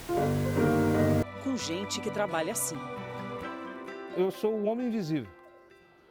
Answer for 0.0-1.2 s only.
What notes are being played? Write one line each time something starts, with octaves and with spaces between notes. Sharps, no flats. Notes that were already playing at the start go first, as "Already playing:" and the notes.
F4
G1 G4
C5
G2 D#3 A#3 A#4
G1 D#5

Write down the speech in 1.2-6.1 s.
com gente que trabalha assim. Eu sou o homem invisível.